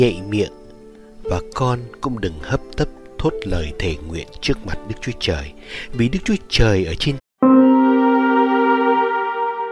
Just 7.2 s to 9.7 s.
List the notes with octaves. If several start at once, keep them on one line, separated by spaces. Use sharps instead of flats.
C4 G4 A#4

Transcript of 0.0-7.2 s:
nhạy miệng Và con cũng đừng hấp tấp thốt lời thề nguyện trước mặt Đức Chúa Trời, Vì Đức Chúa Trời ở trên